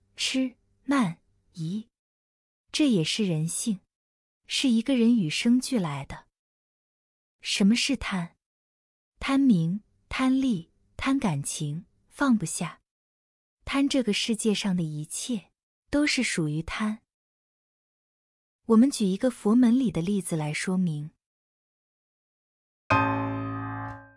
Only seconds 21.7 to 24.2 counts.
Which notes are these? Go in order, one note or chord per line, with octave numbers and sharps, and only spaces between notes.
A1 A5 C6 D#6 G6 D#7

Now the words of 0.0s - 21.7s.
痴、慢、疑，这也是人性，是一个人与生俱来的。什么是贪？贪名、贪利、贪感情，放不下，贪这个世界上的一切，都是属于贪。我们举一个佛门里的例子来说明：